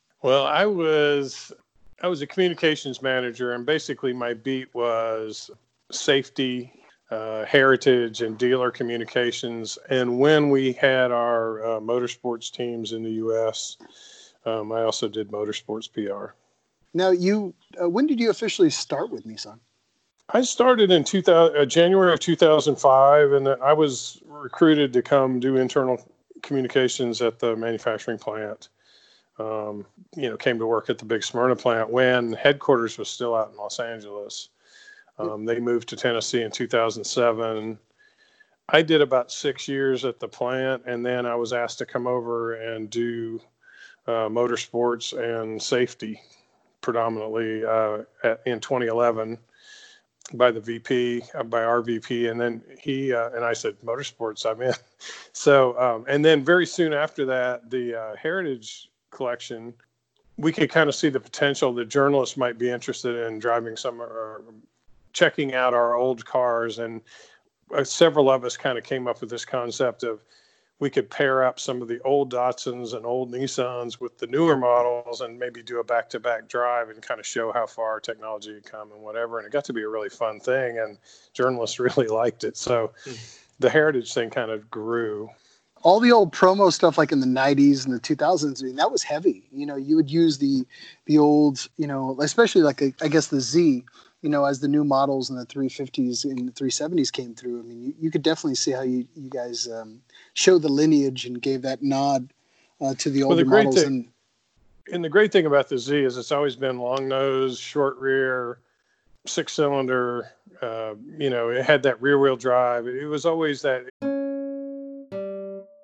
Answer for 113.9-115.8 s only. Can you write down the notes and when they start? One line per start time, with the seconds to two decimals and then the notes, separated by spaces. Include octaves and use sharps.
114.02 C#4
115.12 G3